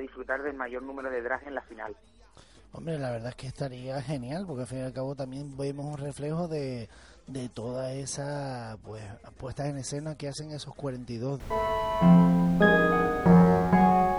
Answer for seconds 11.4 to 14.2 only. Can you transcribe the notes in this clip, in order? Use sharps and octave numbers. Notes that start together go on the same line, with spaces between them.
A3 B5
F3 C4
G2 D#3 G#3 D#6 G#6
F#5
F#2 F3
F#3 F#4 G#4 C#5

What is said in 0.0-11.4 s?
disfrutar del mayor número de drag en la final. Hombre, la verdad es que estaría genial, porque al fin y al cabo también vemos un reflejo de, de toda esa pues puestas en escena que hacen esos 42